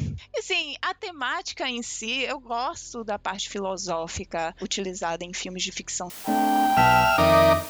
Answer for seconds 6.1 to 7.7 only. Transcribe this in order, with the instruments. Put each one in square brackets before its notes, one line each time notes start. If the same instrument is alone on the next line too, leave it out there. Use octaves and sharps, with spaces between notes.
[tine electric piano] A3 C4 D4 [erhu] G5
[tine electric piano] B1 B3 B6 [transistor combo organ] E5 F6 [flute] A5
[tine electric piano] F2 D#3 [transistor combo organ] D#4 A#4 D5 [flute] E5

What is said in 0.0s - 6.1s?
Assim, a temática em si, eu gosto da parte filosófica utilizada em filmes de ficção